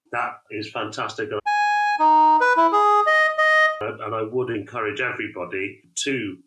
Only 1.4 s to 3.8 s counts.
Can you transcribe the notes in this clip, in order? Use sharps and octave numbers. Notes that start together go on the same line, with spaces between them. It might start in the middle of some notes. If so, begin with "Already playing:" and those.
G#5
D#4
B4
E4
G#4
D#5
D#5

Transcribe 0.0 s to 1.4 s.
that is fantastic. And